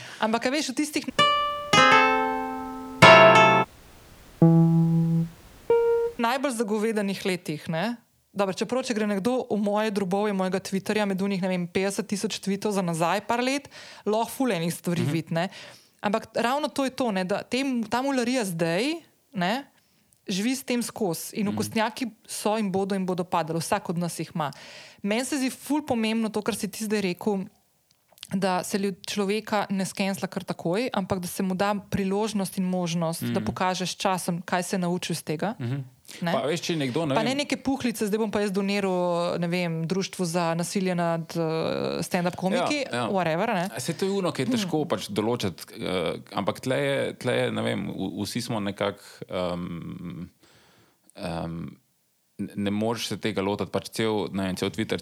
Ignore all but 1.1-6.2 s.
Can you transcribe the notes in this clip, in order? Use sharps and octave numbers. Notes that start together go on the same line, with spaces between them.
D5
C4 G#4
A4
C3 F#3 A3 E4 F4 C#5
A4
E3
A#4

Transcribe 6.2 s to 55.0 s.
najbolj zagovedanih letih, ne, Dobar, čeprav, če gre nekdo v moje drobove, mojega Twitterja, med njih 50 tisoč tweetov za nazaj, par let, lahko fulejnih stvari -hmm. vidne. Ampak ravno to je to, ne, da tem, ta mularija zdaj ne, živi s tem skozi in okostnjaki mm -hmm. so in bodo in bodo padali, vsak od nas jih ima. Meni se zdi ful pomembno to, kar si ti zdaj rekel. Da se človeka ne skensla kar takoj, ampak da se mu da priložnost in možnost, mm -hmm. da mhm. pokaže s časom, kaj se nauči iz tega. Mm -hmm. Ne? Pa, veš, nekdo, ne, pa ne neke puhlice, zdaj bom pa jaz doniral društvu za nasilje nad uh, stand-up komiki. Ja, ja. Whatever, Se to je uno, ki je težko hmm. pač določiti, uh, ampak tle je, tle je, ne vem, vsi smo nekako. Um, um, Ne moreš se tega lotiti, pač cel, ne, cel Twitter,